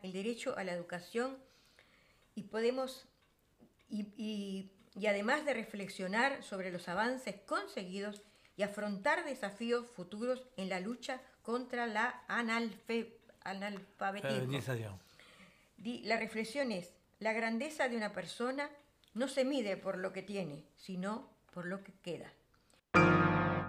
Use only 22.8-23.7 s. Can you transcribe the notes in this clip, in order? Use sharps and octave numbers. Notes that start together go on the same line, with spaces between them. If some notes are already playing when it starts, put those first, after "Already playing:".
G1 D#3 F3 D#6 F6 D7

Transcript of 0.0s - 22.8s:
el derecho a la educación y podemos y, además de reflexionar sobre los avances conseguidos y afrontar desafíos futuros en la lucha contra la analfabetización analfabetismo. La reflexión es, la grandeza de una persona no se mide por lo que tiene, sino por lo que queda.